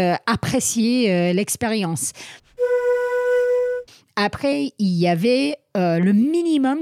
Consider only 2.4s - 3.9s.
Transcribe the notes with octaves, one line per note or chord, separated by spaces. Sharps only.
B4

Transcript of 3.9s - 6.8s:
Après, il y avait euh, le minimum